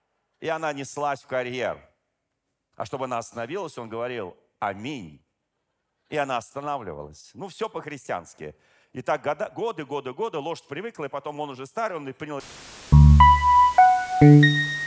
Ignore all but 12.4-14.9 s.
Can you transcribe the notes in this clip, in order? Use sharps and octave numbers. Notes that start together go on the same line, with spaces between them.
D2
B5
F#5
D3
A#6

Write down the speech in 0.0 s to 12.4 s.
И она неслась в карьер. А чтобы она остановилась, он говорил «Аминь!» И она останавливалась. Ну, все по-христиански. И так года, годы, годы, годы лошадь привыкла, и потом он уже старый, он принял